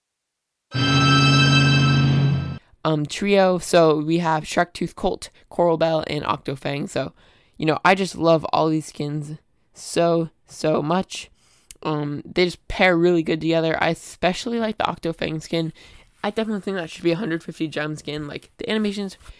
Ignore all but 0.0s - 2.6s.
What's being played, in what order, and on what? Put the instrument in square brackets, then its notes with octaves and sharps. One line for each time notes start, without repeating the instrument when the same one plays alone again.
[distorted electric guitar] F2 C#3 [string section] E6 G6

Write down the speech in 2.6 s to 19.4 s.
um, trio. So we have Sharktooth Colt, Coral Belle, and Octofang. So, you know, I just love all these skins so, so much. Um, they just pair really good together. I especially like the Octofang skin. I definitely think that should be 150 gem skin. Like the animations,